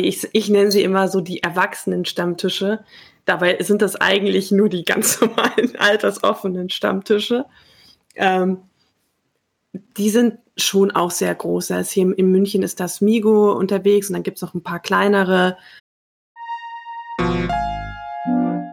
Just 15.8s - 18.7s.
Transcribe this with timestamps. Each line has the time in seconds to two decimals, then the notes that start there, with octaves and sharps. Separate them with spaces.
16.36 A#5
17.19 G#1 B2 F3
17.49 F5 G#5
18.25 F3 B3 D4